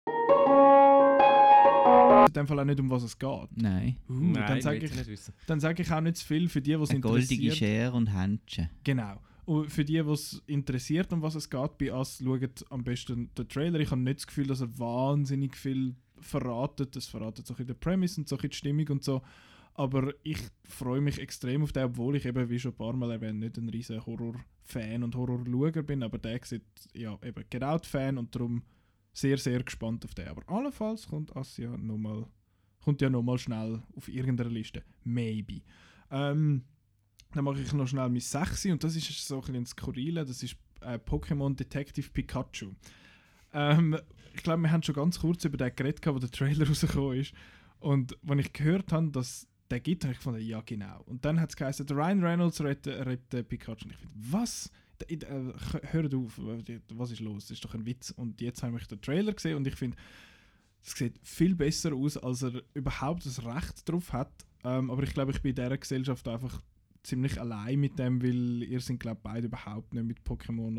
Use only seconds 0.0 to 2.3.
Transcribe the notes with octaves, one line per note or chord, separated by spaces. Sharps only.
A#4
C#5
C#4
C5
G#5
A#5
C#5
B3
G#3